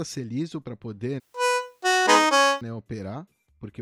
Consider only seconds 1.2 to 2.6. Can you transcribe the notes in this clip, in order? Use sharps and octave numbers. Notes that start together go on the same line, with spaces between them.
B4
F#4
G#3 B3 D#4
C#4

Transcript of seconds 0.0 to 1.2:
a ser liso para poder